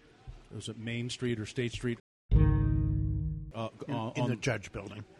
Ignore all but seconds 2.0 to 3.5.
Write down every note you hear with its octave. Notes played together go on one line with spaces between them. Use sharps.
G#1 C#2 D#3